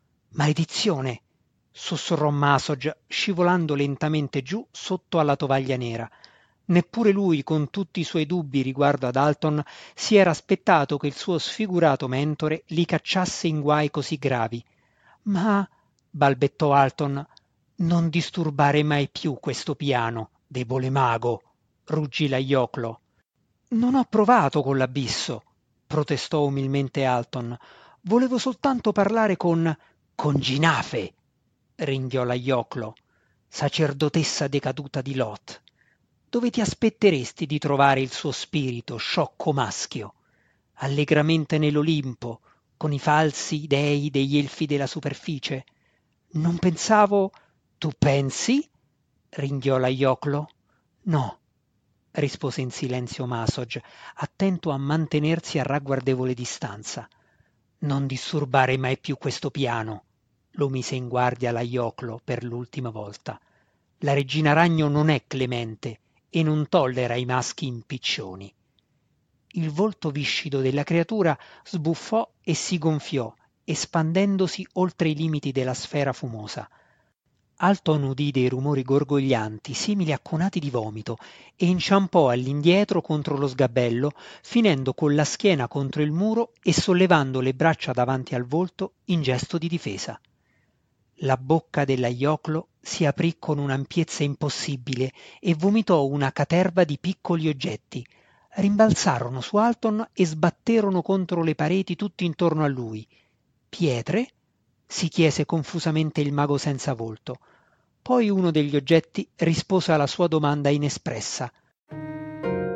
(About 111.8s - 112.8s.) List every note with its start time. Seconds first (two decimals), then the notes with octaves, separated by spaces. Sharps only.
111.91 A1 D3 D#4
112.43 F1 C#2 F#2 F#3 F4 A#4 C5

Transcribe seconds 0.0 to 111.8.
Maledizione! sussurrò Masog, scivolando lentamente giù sotto alla tovaglia nera. Neppure lui, con tutti i suoi dubbi riguardo ad Alton, si era aspettato che il suo sfigurato mentore li cacciasse in guai così gravi. Ma, balbettò Alton, non disturbare mai più questo piano, debole mago, ruggì la Ioclo. Non ho provato con l'abisso, protestò umilmente Alton. Volevo soltanto parlare con con Ginafe, ringhiò la Ioclo, sacerdotessa decaduta di Lot. Dove ti aspetteresti di trovare il suo spirito, sciocco maschio? Allegramente nell'Olimpo, con i falsi dei degli elfi della superficie? Non pensavo... Tu pensi? ringhiò la Ioclo. No, rispose in silenzio Masog, attento a mantenersi a ragguardevole distanza. Non disturbare mai più questo piano lo mise in guardia la Ioclo per l'ultima volta. La regina ragno non è clemente e non tollera i maschi impiccioni. Il volto viscido della creatura sbuffò e si gonfiò, espandendosi oltre i limiti della sfera fumosa. Alton udì dei rumori gorgoglianti, simili a conati di vomito, e inciampò all'indietro contro lo sgabello, finendo con la schiena contro il muro e sollevando le braccia davanti al volto in gesto di difesa. La bocca della Ioclo si aprì con un'ampiezza impossibile e vomitò una caterva di piccoli oggetti. Rimbalzarono su Alton e sbatterono contro le pareti tutti intorno a lui. Pietre? si chiese confusamente il mago senza volto. Poi uno degli oggetti rispose alla sua domanda inespressa.